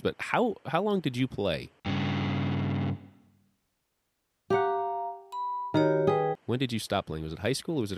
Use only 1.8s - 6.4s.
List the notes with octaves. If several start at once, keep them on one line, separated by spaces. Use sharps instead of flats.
G2 C#3
G4 F5 F#5 A#5
B5
D#3 F#4 G4 C#5
G#4 B4 G5